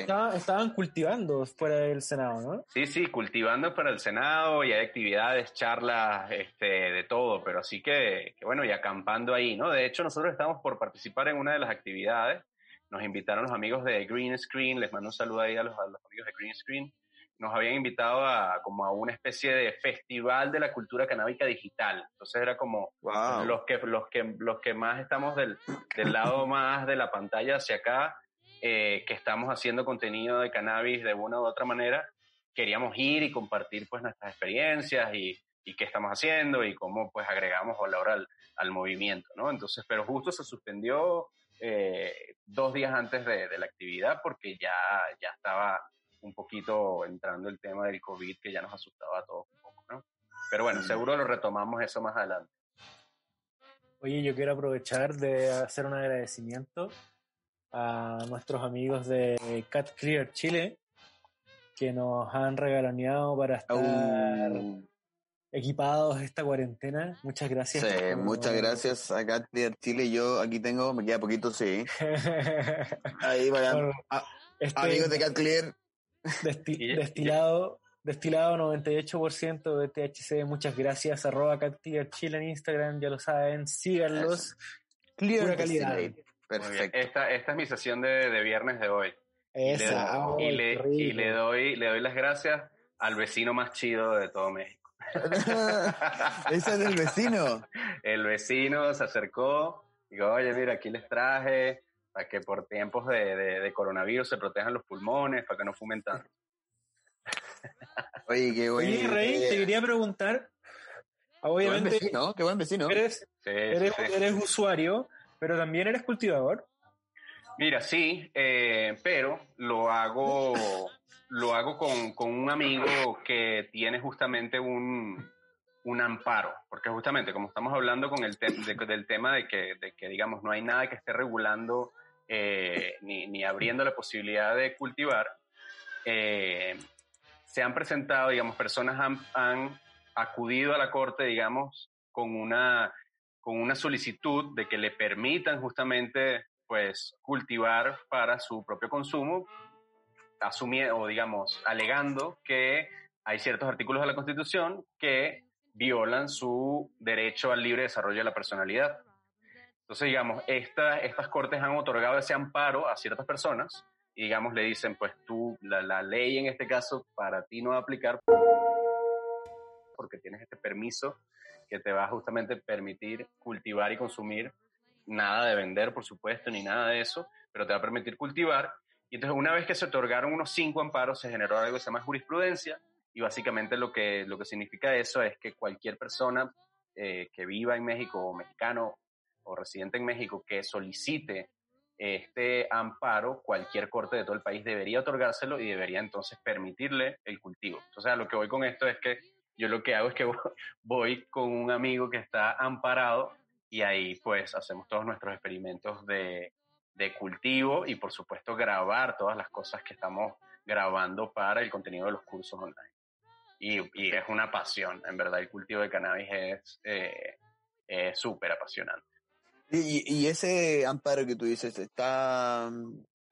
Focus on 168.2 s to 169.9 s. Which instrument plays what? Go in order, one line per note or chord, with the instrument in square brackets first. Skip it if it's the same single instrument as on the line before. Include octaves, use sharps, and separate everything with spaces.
[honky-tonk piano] A#4 F5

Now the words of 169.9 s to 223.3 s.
porque tienes este permiso que te va a justamente permitir cultivar y consumir, nada de vender, por supuesto, ni nada de eso, pero te va a permitir cultivar. Y entonces, una vez que se otorgaron unos cinco amparos, se generó algo que se llama jurisprudencia y básicamente lo que, lo que significa eso es que cualquier persona eh, que viva en México o mexicano o residente en México que solicite este amparo, cualquier corte de todo el país debería otorgárselo y debería entonces permitirle el cultivo. Entonces, lo que voy con esto es que yo lo que hago es que voy con un amigo que está amparado y ahí pues hacemos todos nuestros experimentos de, de cultivo y por supuesto grabar todas las cosas que estamos grabando para el contenido de los cursos online. Y, y es una pasión, en verdad el cultivo de cannabis es eh, es súper apasionante. Y, y ese amparo que tú dices, ¿está,